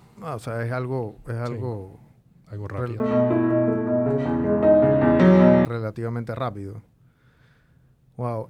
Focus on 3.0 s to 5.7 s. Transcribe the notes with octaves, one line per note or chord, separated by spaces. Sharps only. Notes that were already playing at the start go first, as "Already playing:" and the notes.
Already playing: B2 A3
B2
E4
B2
A3
B2
C#3
E2
G#3
D#4
C#3
E2
F#3
B2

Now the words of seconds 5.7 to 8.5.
relativamente rápido. Wow.